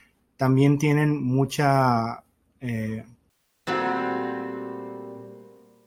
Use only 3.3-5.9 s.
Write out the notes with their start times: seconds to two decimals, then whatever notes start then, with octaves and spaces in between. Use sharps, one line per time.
3.67 A#2 G3 A3 C4 F#4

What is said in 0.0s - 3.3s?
también tienen mucha, eh,